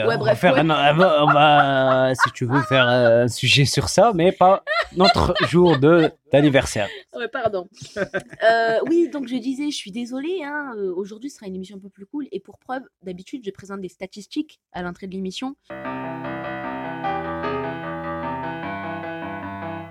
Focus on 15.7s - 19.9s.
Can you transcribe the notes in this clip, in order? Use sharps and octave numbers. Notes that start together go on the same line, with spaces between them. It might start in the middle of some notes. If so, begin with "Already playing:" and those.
Already playing: C2
C3
E3
C2
C2
C3
E3
E2 G4
E2
C3 G#4
E3
E2
E2
C3
E3
G2
E3
E3
G2
G2
E3